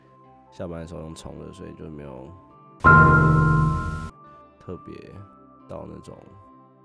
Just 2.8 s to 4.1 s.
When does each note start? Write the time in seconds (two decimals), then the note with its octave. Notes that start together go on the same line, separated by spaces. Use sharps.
2.84 F1 D#2 C6 E6 F6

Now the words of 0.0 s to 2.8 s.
下班的时候用冲的，所以就没有